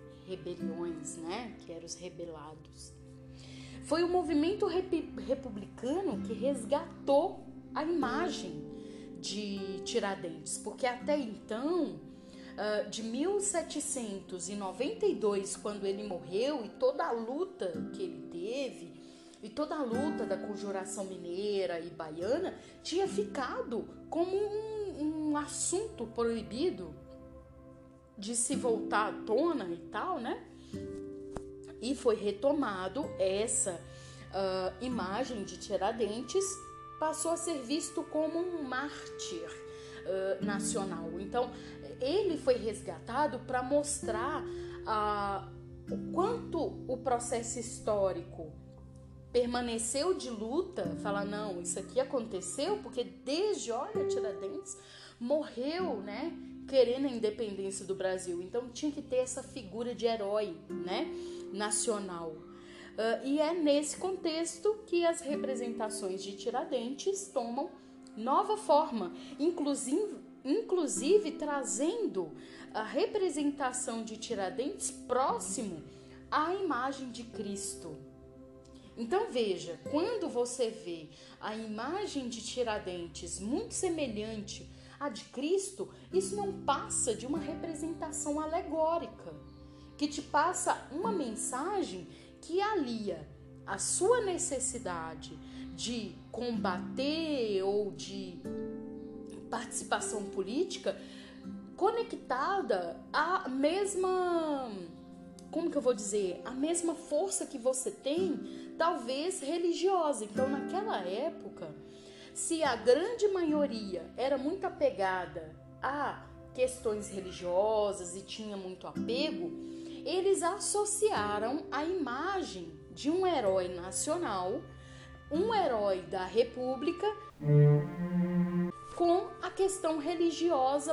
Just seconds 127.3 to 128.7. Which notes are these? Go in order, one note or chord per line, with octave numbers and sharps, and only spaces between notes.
D3
F3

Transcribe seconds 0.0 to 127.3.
rebeliões, né? Que eram os rebelados. Foi o movimento republicano que resgatou a imagem de Tiradentes, porque até então, ah, de 1792, quando ele morreu e toda a luta que ele teve, e toda a luta da conjuração mineira e baiana tinha ficado como um, um assunto proibido de se voltar à tona e tal, né? E foi retomado essa uh, imagem de Tiradentes, passou a ser visto como um mártir uh, nacional. Então, ele foi resgatado para mostrar uh, o quanto o processo histórico permaneceu de luta, falar não, isso aqui aconteceu porque desde, olha, Tiradentes morreu, né, querendo a independência do Brasil. Então tinha que ter essa figura de herói, né, nacional. Uh, e é nesse contexto que as representações de Tiradentes tomam nova forma, inclusive, inclusive trazendo a representação de Tiradentes próximo à imagem de Cristo. Então veja, quando você vê a imagem de Tiradentes muito semelhante à de Cristo, isso não passa de uma representação alegórica, que te passa uma mensagem que alia a sua necessidade de combater ou de participação política conectada à mesma como que eu vou dizer, a mesma força que você tem, talvez religiosa. Então, naquela época, se a grande maioria era muito apegada a questões religiosas e tinha muito apego, eles associaram a imagem de um herói nacional, um herói da república,